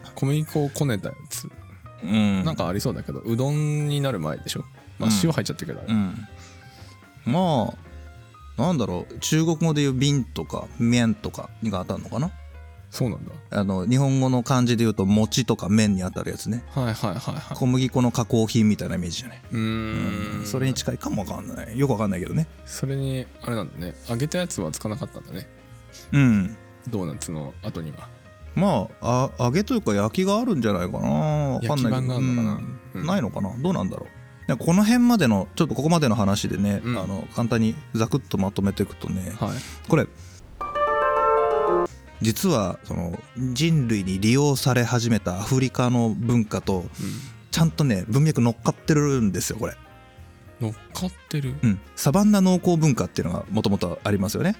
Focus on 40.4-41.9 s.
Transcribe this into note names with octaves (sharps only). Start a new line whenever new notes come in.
D6
D5
A4
C5
A4
F5
G#3
F3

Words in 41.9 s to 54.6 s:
実は、その、人類に利用され始めたアフリカの文化と、ちゃんとね、文脈乗っかってるんですよ、これ。乗っかってる？うん。サバンナ農耕文化っていうのがもともとありますよね。